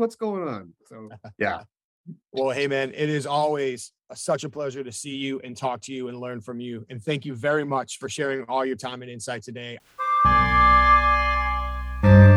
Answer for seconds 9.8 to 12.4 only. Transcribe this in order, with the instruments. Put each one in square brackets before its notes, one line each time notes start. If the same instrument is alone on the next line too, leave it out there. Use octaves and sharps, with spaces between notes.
[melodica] C5 [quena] D6
[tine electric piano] B1 [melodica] D5 G#5 C6
[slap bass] G2 [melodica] D#4 A5 D6 [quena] C5